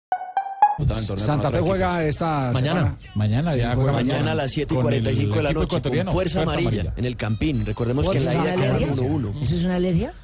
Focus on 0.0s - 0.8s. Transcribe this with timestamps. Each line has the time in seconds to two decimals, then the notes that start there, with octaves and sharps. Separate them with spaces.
0.12 F#5
0.37 G5
0.62 G#5